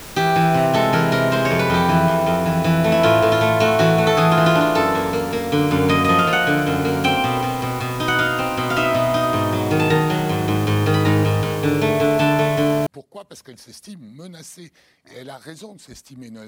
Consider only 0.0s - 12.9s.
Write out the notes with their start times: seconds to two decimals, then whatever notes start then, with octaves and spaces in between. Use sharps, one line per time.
0.16 E3 G4
0.36 E3
0.54 C3
0.74 G#3 A4
0.93 E3 A#4
1.12 C3 A#4
1.32 G#3 C5
1.45 C#5
1.51 F2
1.59 B4
1.70 F2 G4
1.89 E3
2.08 F2
2.26 F2
2.46 E3
2.64 E3
2.84 A3
2.92 E4
3.03 A2 F4
3.22 A2
3.32 F4
3.41 A3
3.60 A3 F#4
3.79 E3 F#4
3.98 A3
4.07 A4
4.17 E3 G#4
4.31 F4
4.37 E3
4.46 F4
4.55 D4
4.61 F4
4.75 F#2 A4
4.95 A#3
5.13 A#3
5.33 A#3
5.52 D3
5.71 F#2
5.89 A#3 D#5
6.04 F3 D#5
6.18 F5
6.27 F3
6.33 F#5
6.47 D3
6.67 F#2
6.85 A#3
7.04 C4 G5
7.24 B2
7.43 B2
7.62 B2
7.80 B2
8.00 D#4
8.08 F#5
8.19 D#4 F5
8.38 C4
8.57 B2
8.70 F5
8.76 D#4 E5
8.94 B2
9.14 D#4
9.33 G#2
9.52 F#3
9.71 D#3
9.80 A5
9.90 D#3 A#5
10.10 F#3
10.29 G#2
10.48 G#2
10.67 G#2
10.86 D#3
10.94 B5
11.05 G#2 A#5
11.25 G#2
11.43 G#2
11.63 D3
11.81 A3
12.00 D3
12.19 D3 A5
12.39 A3
12.57 D3